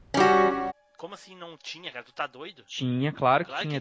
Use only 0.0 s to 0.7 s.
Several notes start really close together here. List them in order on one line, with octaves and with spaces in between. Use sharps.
C#4 G3 F#4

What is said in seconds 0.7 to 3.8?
Como assim não tinha, cara? Tu tá doido? tinha, claro que Claro tinha.